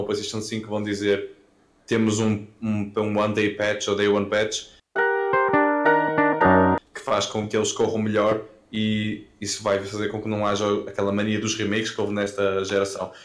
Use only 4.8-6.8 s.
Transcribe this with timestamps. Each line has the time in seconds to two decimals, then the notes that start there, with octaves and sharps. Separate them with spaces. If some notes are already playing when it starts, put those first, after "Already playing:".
4.96 G4 A#4 F#5
5.33 C5
5.53 D4
5.85 D#3 A#4 F#5 A#5
6.18 D4
6.41 F#2 F#3 D4 D#4 A#4 A#5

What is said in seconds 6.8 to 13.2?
que faz com que eles corram melhor e isso vai fazer com que não haja aquela mania dos remakes que houve nesta geração.